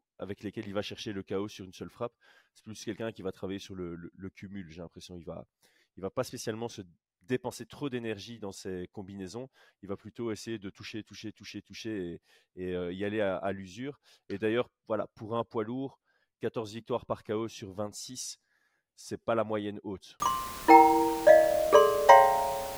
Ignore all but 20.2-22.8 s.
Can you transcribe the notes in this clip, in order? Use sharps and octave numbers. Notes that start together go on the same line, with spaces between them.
C6 D6
E4 A#4 G5 A#5
D5 D#5 F5
G#4 A4 D5 C6
C#5 E5 F5 G5 A#5 C6